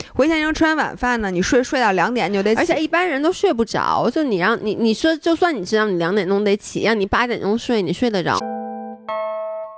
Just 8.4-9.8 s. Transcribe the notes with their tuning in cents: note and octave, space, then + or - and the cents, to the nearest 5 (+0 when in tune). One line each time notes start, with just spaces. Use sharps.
A3 +0 B4 +0 G5 +5
E5 -35 A5 +10 C#6 -35